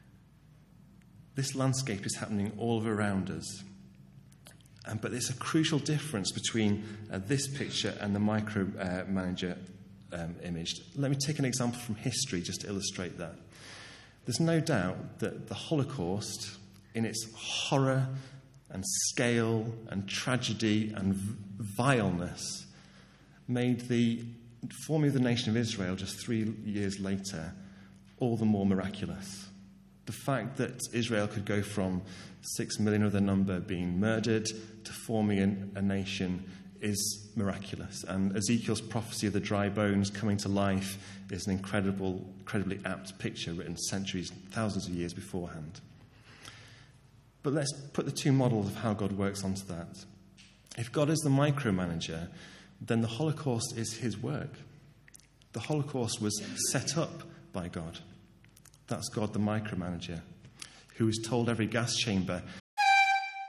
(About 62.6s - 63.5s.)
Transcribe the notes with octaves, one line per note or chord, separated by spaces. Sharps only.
G#5
G5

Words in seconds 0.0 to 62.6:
This landscape is happening all around us. Um, but there's a crucial difference between uh, this picture and the micromanager uh, um, image. Let me take an example from history just to illustrate that. There's no doubt that the Holocaust, in its horror and scale and tragedy and vileness, made the forming of the nation of Israel just three years later all the more miraculous. The fact that Israel could go from six million of their number being murdered to forming a nation is miraculous. And Ezekiel's prophecy of the dry bones coming to life is an incredible, incredibly apt picture written centuries, thousands of years beforehand. But let's put the two models of how God works onto that. If God is the micromanager, then the Holocaust is his work. The Holocaust was set up by God. That's God, the micromanager, who has told every gas chamber